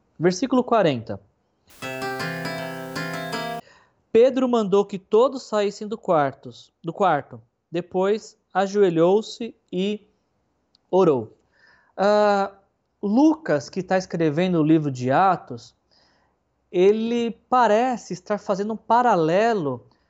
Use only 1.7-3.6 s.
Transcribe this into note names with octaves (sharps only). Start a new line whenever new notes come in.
C3 E5
G4
E3 F4
E4
C3
E3 F4
E4
A#3 E4